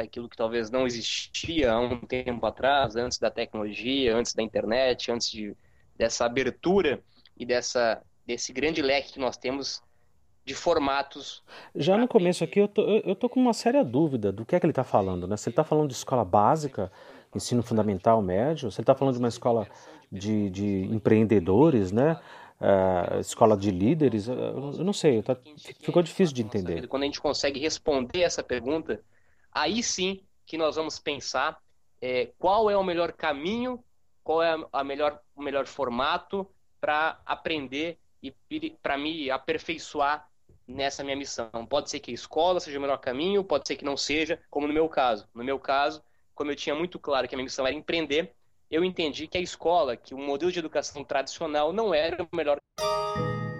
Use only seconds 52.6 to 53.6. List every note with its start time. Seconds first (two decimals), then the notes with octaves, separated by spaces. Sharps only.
52.78 G#4 D#5 A#5 D6
53.16 A#2 D#3 G#3 D#4 B4 A#6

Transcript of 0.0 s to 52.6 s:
Aquilo que talvez não existia há um tempo atrás, antes da tecnologia, antes da internet, antes de, dessa abertura e dessa, desse grande leque que nós temos de formatos. Já no começo aqui, eu tô, eu tô com uma séria dúvida do que é que ele está falando. Né? Se ele está falando de escola básica ensino fundamental médio, você está falando de uma escola de, de empreendedores, né? Uh, escola de líderes, eu não sei, tá, ficou difícil de entender. Quando a gente consegue responder essa pergunta, aí sim que nós vamos pensar é, qual é o melhor caminho, qual é a melhor, o melhor formato para aprender e para me aperfeiçoar nessa minha missão. Pode ser que a escola seja o melhor caminho, pode ser que não seja, como no meu caso. No meu caso, como eu tinha muito claro que a minha missão era empreender, eu entendi que a escola, que o modelo de educação tradicional não era o melhor